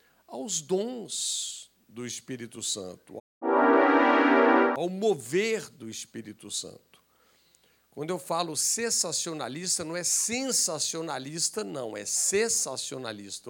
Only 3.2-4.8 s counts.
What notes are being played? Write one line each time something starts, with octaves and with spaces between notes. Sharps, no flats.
B3 C#4 D4 E4 G4 A#4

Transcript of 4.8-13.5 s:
ao mover do Espírito Santo. Quando eu falo sensacionalista, não é sensacionalista, não, é sensacionalista,